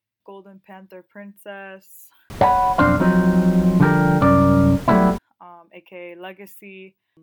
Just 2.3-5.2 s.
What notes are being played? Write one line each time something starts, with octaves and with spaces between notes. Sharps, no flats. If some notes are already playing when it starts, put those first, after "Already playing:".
C#5 F#5 G#5 B5
B1 F2 C4 D4 C5 F5
F3 F#3 C4 D#4
D3 F3 G3 G4 A4 A#4
C2 F#2 C#4 A#4 D5
F#3 G3 A3 B3 C#4 E4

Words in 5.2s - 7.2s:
um, aka Legacy,